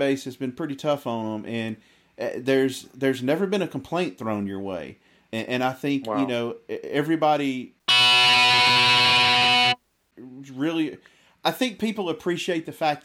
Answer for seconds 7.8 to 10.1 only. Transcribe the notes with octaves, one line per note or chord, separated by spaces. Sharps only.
B3 F#4